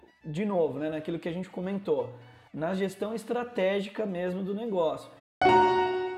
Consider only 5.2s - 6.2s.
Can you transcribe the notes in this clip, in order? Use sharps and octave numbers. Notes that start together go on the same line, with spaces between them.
F#4 F#5 A#5